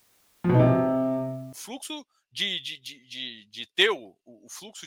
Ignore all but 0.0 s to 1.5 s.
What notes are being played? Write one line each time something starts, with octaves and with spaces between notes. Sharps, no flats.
F3
B2
D#4
C3